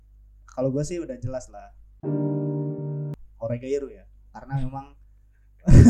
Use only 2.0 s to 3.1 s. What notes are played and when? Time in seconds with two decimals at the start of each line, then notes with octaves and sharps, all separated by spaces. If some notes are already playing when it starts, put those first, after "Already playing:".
2.03 D3 D#3 G3 A#3 D4
2.78 D3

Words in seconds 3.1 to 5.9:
Oregairu ya karena memang